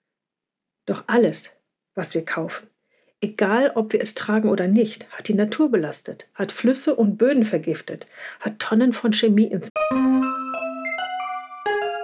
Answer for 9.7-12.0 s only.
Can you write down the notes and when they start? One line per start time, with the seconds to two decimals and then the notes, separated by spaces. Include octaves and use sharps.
9.76 D#5
9.91 C4
10.22 E6
10.54 E5
10.85 C7
10.98 F#5
11.20 D6
11.66 G#4
11.82 F5